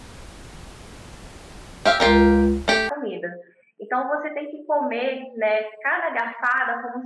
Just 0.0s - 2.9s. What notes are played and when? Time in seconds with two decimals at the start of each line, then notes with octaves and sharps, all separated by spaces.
1.85 G4 E5 F5
2.00 C#2 F4 G4 A#4
2.68 A3 G4